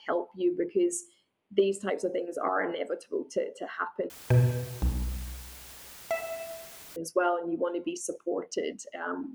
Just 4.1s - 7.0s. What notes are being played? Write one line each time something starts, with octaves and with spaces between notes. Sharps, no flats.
B2
B1
E5